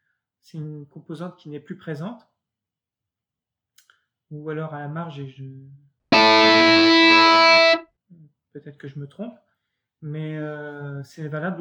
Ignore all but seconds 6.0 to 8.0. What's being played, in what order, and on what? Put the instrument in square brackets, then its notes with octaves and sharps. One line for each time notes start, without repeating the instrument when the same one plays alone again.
[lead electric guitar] E4 A5